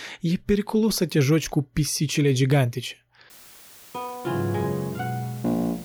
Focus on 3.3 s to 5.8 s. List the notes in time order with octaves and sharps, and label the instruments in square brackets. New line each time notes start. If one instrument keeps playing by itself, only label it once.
[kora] B3
[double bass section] G#2 C#3 F#3 [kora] E3 F4
[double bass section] F#2 C#3 [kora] G#3
[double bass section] B2 [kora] F5 F#5
[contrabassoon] A#1